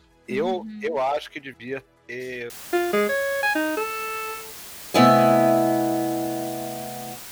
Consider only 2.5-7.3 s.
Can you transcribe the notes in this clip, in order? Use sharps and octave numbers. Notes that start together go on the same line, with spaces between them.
F4
G#3
C#5
G#5
D#4
A4
C3 A3 B3 E4 D#5 G#5